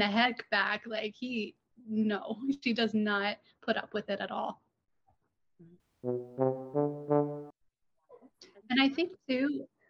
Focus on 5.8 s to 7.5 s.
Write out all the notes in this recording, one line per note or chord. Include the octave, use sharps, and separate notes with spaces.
B2
C3
D3
D3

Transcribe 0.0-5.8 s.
the heck back. Like he no, she does not put up with it at all.